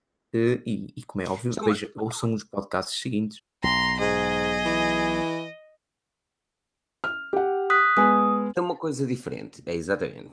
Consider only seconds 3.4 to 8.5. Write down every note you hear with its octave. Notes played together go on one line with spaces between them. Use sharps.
B1 A#5 C6
G#2 G#4 D#5
E3
F6
G4 F#5
D#6 F#6 B6
G#3 B3 G#5 D#6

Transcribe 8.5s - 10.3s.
É uma coisa diferente, é exatamente.